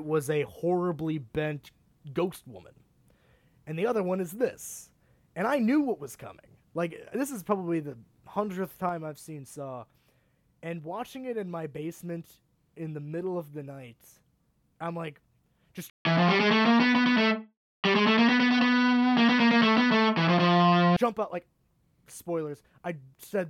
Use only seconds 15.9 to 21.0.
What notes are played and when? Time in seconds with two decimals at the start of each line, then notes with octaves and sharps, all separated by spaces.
16.06 E3
16.18 F3
16.28 G3
16.40 G#3
16.51 A3
16.66 A#3
16.80 B3
16.95 B3
17.06 B3
17.18 A3
17.85 G3
17.95 G#3
18.07 A3
18.18 A#3
18.29 B3
18.40 B3
18.51 B3
18.62 B3
19.18 A#3
19.29 B3
19.40 A#3
19.51 A#3
19.62 A3
19.77 B3
19.92 A3
20.17 E3
20.29 F3
20.39 F3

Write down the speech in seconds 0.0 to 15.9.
was a horribly bent ghost woman. And the other one is this. And I knew what was coming. Like, this is probably the hundredth time I've seen Saw. And watching it in my basement in the middle of the night, I'm like, just